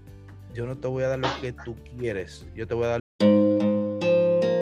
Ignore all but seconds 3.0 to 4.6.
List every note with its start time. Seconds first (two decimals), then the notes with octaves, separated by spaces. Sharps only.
3.20 G#2
3.60 G#2
4.01 F3
4.42 A#3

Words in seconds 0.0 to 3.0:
yo no te voy a dar lo que tú quieres, yo te voy a dar